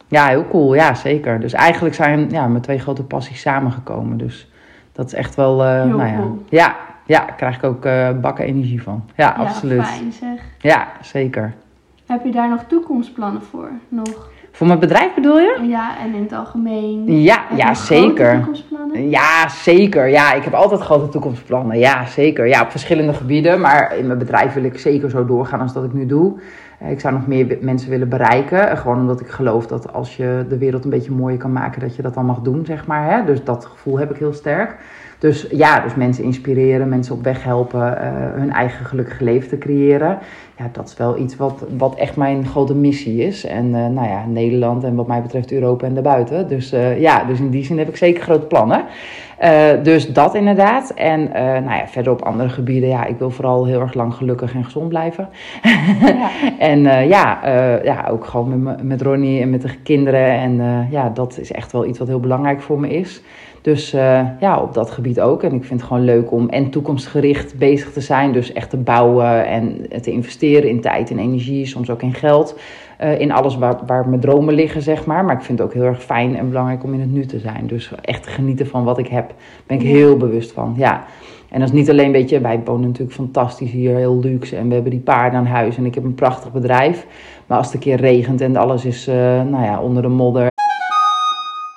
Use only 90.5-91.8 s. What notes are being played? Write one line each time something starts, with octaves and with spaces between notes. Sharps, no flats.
G#5
G5
F#5
D#6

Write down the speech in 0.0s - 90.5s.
Ja, heel cool. Ja, zeker. Dus eigenlijk zijn ja, mijn twee grote passies samengekomen. Dus dat is echt wel... Uh, Heel nou ja. cool. ja, ja, daar krijg ik ook uh, bakken energie van. Ja, Ja, absoluut. fijn zeg. Ja, zeker. Heb je daar nog toekomstplannen voor? Nog? Voor mijn bedrijf bedoel je? Ja, en in het algemeen? Ja, ja zeker. Ja, zeker. Ja, ik heb altijd grote toekomstplannen. Ja, zeker. Ja, op verschillende gebieden. Maar in mijn bedrijf wil ik zeker zo doorgaan als dat ik nu doe. Eh, Ik zou nog meer mensen willen bereiken. Eh, Gewoon omdat ik geloof dat als je de wereld een beetje mooier kan maken, dat je dat dan mag doen, zeg maar. Hè? Dus dat gevoel heb ik heel sterk. Dus ja, dus mensen inspireren, mensen op weg helpen, eh, hun eigen gelukkige leven te creëren. Ja, dat is wel iets wat, wat echt mijn grote missie is. En eh, nou ja, Nederland en wat mij betreft Europa en daarbuiten. Dus eh, ja, dus in die zin heb ik zeker grote plannen. Eh, dus dat inderdaad. En nou ja, verder op andere gebieden, ja, ik wil vooral heel erg lang gelukkig en gezond blijven. Ja. En ja, ja, ook gewoon met, me- met Ronnie en met de kinderen. En ja, dat is echt wel iets wat heel belangrijk voor me is. Dus ja, op dat gebied ook. En ik vind het gewoon leuk om en toekomstgericht bezig te zijn. Dus echt te bouwen en te investeren in tijd en energie, soms ook in geld. Eh, in alles waar, waar mijn dromen liggen, zeg maar. Maar ik vind het ook heel erg fijn en belangrijk om in het nu te zijn. Dus echt te genieten van wat ik heb, ben ik heel bewust van. Ja. En dat is niet alleen, weet je, wij wonen natuurlijk fantastisch hier, heel luxe. En we hebben die paarden aan huis en ik heb een prachtig bedrijf. Maar als het een keer regent en alles is eh, nou ja, onder de modder